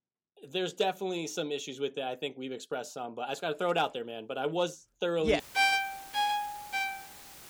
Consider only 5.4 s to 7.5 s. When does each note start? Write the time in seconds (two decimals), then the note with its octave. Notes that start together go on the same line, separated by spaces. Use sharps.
5.56 G5
6.14 G#5
6.73 G5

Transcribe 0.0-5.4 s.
there's definitely some issues with it. I think we've expressed some, but I just got to throw it out there, man. But I was thoroughly Yeah.